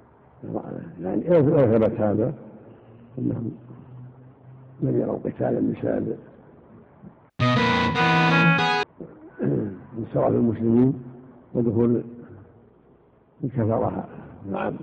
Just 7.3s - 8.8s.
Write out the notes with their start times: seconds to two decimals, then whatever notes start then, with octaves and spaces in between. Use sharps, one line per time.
7.41 B2 D#5
7.57 F2 A#3 B4
7.96 E3 A#3 B3
8.31 C#4
8.59 B3 G#4